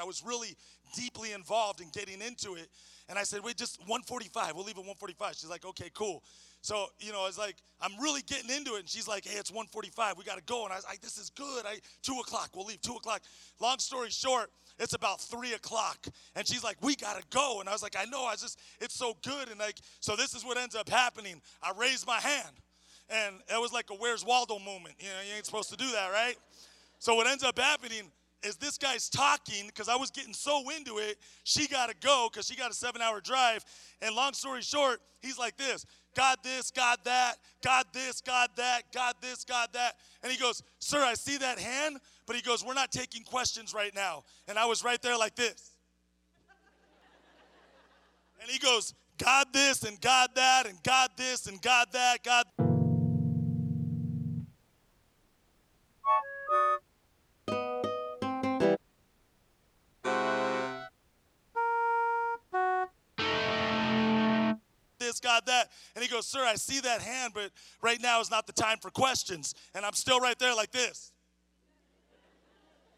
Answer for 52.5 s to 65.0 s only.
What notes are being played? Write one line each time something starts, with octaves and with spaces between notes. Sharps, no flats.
G2 B2 D3 E3 A#3
D#5 F#5 A5 C#6
C#5
F#4 D5 C#6 D#6
B3 D#5
D#5
C4
C4
E3 G3 B3
C3 G#3 E4 F#4 C5 E5 F#5
A#4
F#4
A3 D#4